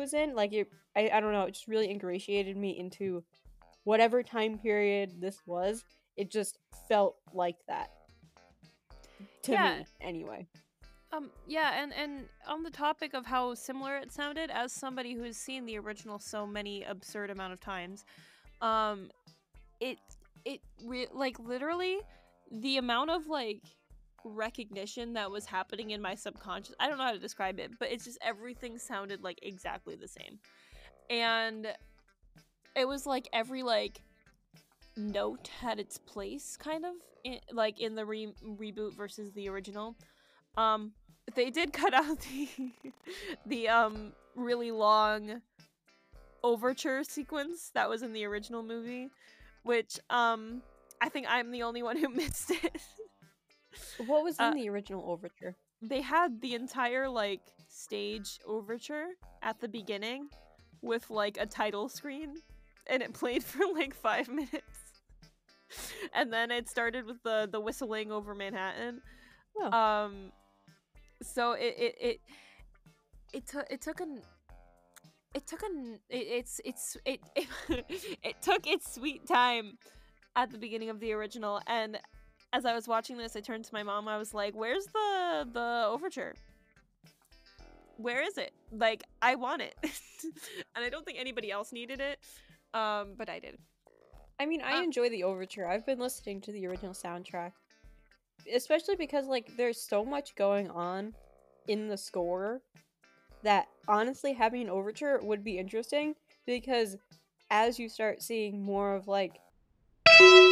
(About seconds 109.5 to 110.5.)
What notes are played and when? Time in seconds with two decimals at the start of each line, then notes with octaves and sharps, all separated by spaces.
110.07 E5
110.20 F#4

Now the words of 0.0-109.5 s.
was in. Like it I, I don't know, it just really ingratiated me into whatever time period this was. It just felt like that. To Yeah. me, anyway. Um, yeah, and and on the topic of how similar it sounded, as somebody who has seen the original so many absurd amount of times, um, it it re- like literally the amount of like recognition that was happening in my subconscious. I don't know how to describe it, but it's just everything sounded like exactly the same, and it was like every like note had its place, kind of in, like in the re- reboot versus the original. Um, they did cut out the the um really long overture sequence that was in the original movie, which um I think I'm the only one who missed it. What was in Uh, the original overture? they had the entire like stage overture at the beginning with like a title screen and it played for like 5 minutes. And then it started with the the whistling over Manhattan. Oh. Um so it it it it took it took an it took an it, it's it's it, it it took its sweet time at the beginning of the original and as I was watching this I turned to my mom I was like where's the the overture? Where is it? Like I want it. And I don't think anybody else needed it um but I did. I mean, I Uh, enjoy the overture. I've been listening to the original soundtrack, especially because like there's so much going on in the score that honestly having an overture would be interesting because as you start seeing more of like